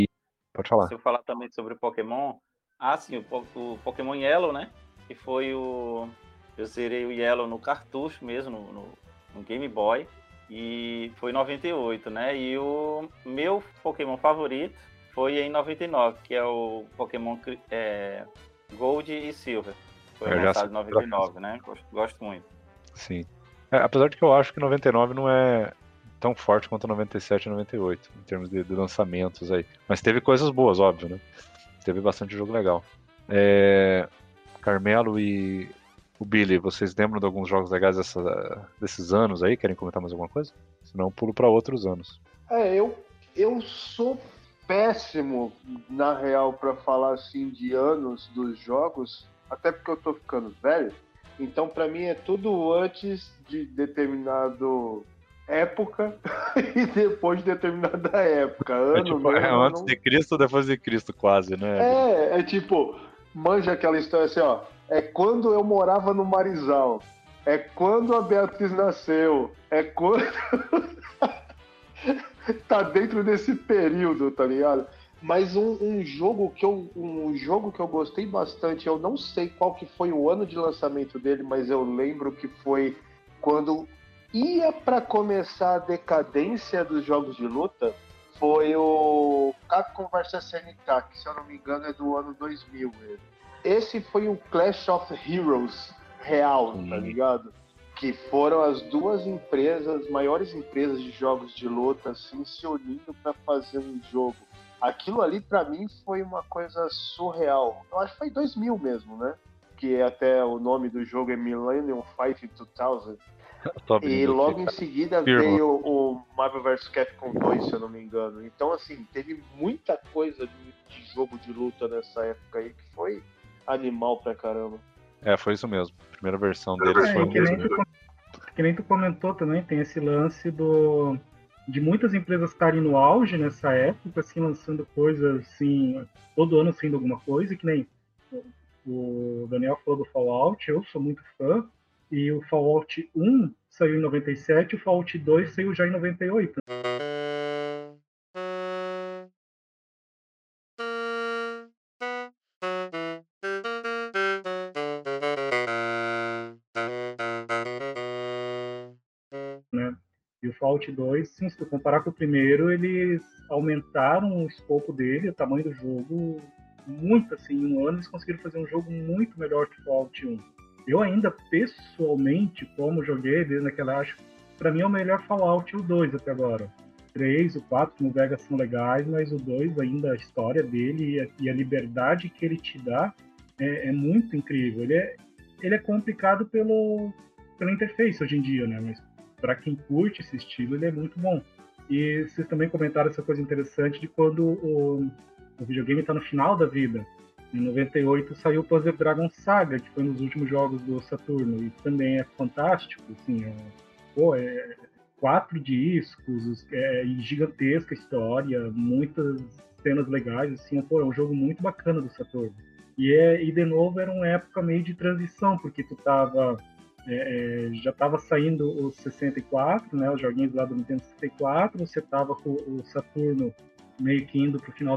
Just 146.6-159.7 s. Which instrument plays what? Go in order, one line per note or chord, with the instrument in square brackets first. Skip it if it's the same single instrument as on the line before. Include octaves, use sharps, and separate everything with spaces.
[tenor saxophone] B2
B2
D3
F#3
A#3
B3
F#3
E3
G3
A#3
A#3
G3
F#3
D3
C#3
D3
C#3
B2
A#2
A#2
B2
A#2
A#2
B2
C#3
B2
C#3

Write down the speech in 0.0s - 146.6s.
e... pode falar. Se eu falar também sobre Pokémon, ah, sim, o, o, Pokémon Yellow, né? Que foi o. Eu zerei o Yellow no cartucho mesmo, no, no, no Game Boy. E foi em 98, né? E o meu Pokémon favorito foi em 99, que é o Pokémon é, Gold e Silver. Foi eu lançado em 99, né? Gosto, gosto muito. Sim. É, apesar de que eu acho que 99 não é tão forte quanto 97 e 98, em termos de, de lançamentos aí. Mas teve coisas boas, óbvio, né? Teve bastante jogo legal. É, Carmelo e o Billy, vocês lembram de alguns jogos legais dessa, desses anos aí? Querem comentar mais alguma coisa? Senão eu pulo para outros anos. É, eu, eu sou péssimo, na real, para falar assim de anos dos jogos, até porque eu tô ficando velho. Então, para mim, é tudo antes de determinado época e depois de determinada época. Ano, é, tipo, é antes não... de Cristo, depois de Cristo, quase, né? É, é tipo, manja aquela história assim, ó. É quando eu morava no Marizal. É quando a Beatriz nasceu. É quando. tá dentro desse período, tá ligado? Mas um, um, jogo que eu um jogo que eu gostei bastante, eu não sei qual que foi o ano de lançamento dele, mas eu lembro que foi quando ia para começar a decadência dos jogos de luta, foi o Capcom vs SNK, que se eu não me engano é do ano 2000 mesmo. Esse foi um Clash of Heroes real, tá ligado? Que foram as duas empresas, maiores empresas de jogos de luta, assim, se unindo para fazer um jogo aquilo ali para mim foi uma coisa surreal. Eu acho que foi 2000 mesmo, né? Que até o nome do jogo é Millennium Fight 2000. e logo em seguida veio o Marvel vs Capcom 2, se eu não me engano. Então, assim, teve muita coisa de, de jogo de luta nessa época aí que foi animal pra caramba. É, foi isso mesmo. A primeira versão deles é, foi o mesmo. que nem tu comentou também, tem esse lance do de muitas empresas estarem no auge nessa época, assim, lançando coisas assim, todo ano saindo alguma coisa, que nem o Daniel falou do Fallout, eu sou muito fã, e o Fallout 1 saiu em 97, o Fallout 2 saiu já em 98,